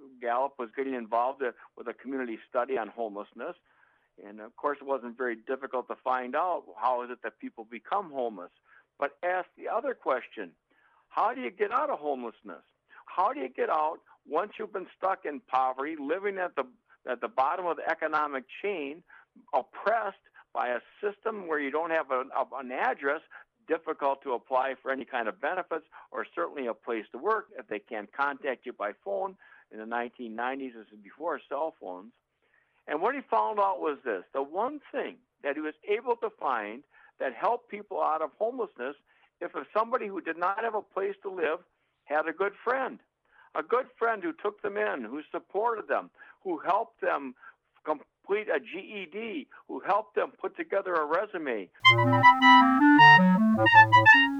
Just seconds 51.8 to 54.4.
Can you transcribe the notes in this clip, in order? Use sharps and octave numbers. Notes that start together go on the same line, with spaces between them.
A#2 C6
B5
C4
B5
C4 B5
C4 B5
A#3
D4
D3 A#5
F#3
A3
A2
A#5
A2 A5
A2 B5
A5
C#4 A#5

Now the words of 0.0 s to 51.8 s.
Gallup was getting involved with a community study on homelessness. And of course, it wasn't very difficult to find out how is it that people become homeless. But ask the other question how do you get out of homelessness? How do you get out once you've been stuck in poverty, living at the at the bottom of the economic chain, oppressed by a system where you don't have a, an address, difficult to apply for any kind of benefits or certainly a place to work if they can't contact you by phone. In the 1990s, this is before cell phones. And what he found out was this the one thing that he was able to find that helped people out of homelessness if somebody who did not have a place to live had a good friend. A good friend who took them in, who supported them, who helped them complete a GED, who helped them put together a resume,